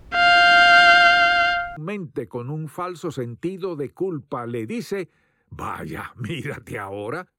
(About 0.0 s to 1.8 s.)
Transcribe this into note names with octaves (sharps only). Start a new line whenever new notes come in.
F5 G6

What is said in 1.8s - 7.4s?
mente con un falso sentido de culpa, le dice, vaya, mírate ahora,